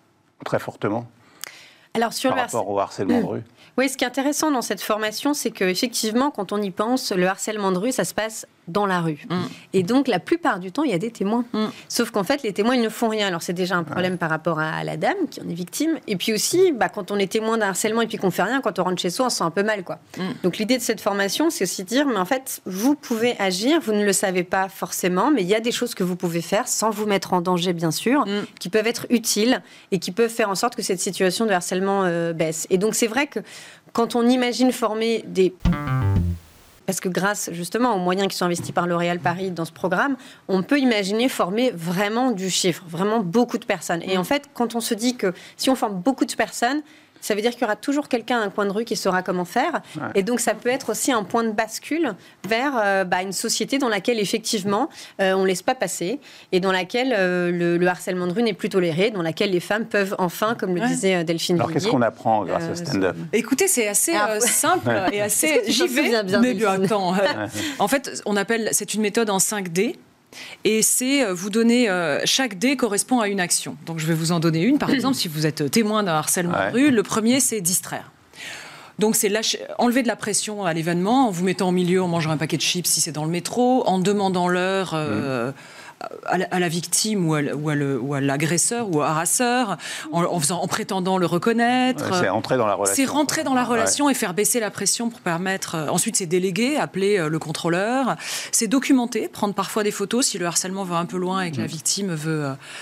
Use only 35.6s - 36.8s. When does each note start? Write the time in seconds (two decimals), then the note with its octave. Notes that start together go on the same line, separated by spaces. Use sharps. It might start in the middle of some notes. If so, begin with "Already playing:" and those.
35.65 F3
35.72 D3
35.87 C3
36.01 G2
36.16 F2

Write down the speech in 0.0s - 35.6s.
très fortement Alors, sur par le rapport au harcèlement de rue? Oui, ce qui est intéressant dans cette formation, c'est que effectivement, quand on y pense, le harcèlement de rue, ça se passe dans la rue. Mm. Et donc, la plupart du temps, il y a des témoins. Mm. Sauf qu'en fait, les témoins, ils ne font rien. Alors, c'est déjà un problème par rapport à la dame qui en est victime. Et puis aussi, bah, quand on est témoin d'un harcèlement et puis qu'on fait rien, quand on rentre chez soi, on se sent un peu mal, quoi. Mm. Donc, l'idée de cette formation, c'est aussi de dire, mais en fait, vous pouvez agir, vous ne le savez pas forcément, mais il y a des choses que vous pouvez faire sans vous mettre en danger, bien sûr, qui peuvent être utiles et qui peuvent faire en sorte que cette situation de harcèlement euh, baisse. Et donc c'est vrai que quand on imagine former des...